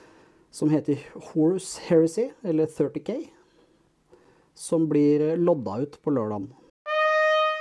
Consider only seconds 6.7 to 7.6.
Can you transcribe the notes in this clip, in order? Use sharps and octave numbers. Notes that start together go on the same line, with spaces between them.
D#5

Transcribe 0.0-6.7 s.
Som heter Horse Heresy, eller 30K. Som blir lodda ut på lørdagen.